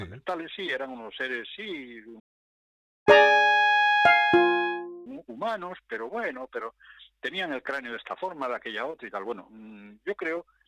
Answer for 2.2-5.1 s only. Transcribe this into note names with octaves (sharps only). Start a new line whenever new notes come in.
G#4 D5 G#5 A#5
F5
F4